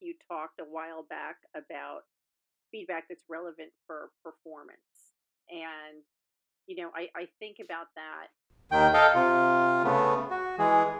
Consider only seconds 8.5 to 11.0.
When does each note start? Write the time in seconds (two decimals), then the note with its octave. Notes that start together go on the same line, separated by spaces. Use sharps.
8.72 D#2 D#3 G5
8.94 A4 D#5 F5 G5
9.15 C3 F4
9.84 C#3 A3 B3
10.31 F#4
10.58 E3 G#3 G#4